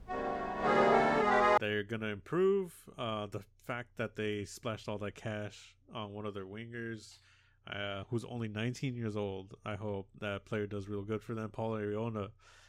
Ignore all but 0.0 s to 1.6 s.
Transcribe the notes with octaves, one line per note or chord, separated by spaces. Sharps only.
D2 C3 D#3 G3 A#3 F#4
G#4
A4
B2 G#3 G#4
G4
G#4